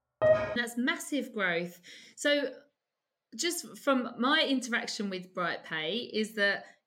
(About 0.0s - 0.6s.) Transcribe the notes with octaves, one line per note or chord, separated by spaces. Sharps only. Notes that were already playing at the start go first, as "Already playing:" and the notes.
D#5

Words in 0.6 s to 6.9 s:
That's massive growth. So just from my interaction with BrightPay is that